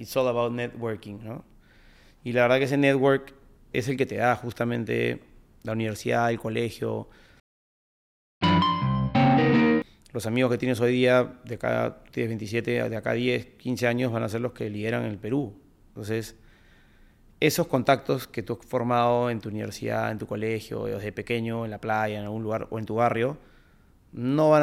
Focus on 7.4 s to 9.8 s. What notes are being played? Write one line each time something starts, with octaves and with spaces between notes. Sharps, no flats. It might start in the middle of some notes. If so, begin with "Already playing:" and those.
F#2 E3 F3 D4 B5
C6
C2
C#3 A#3 C4 C#4 C#5 G5
B3 D#4 A#4
A#3 D#4 A#4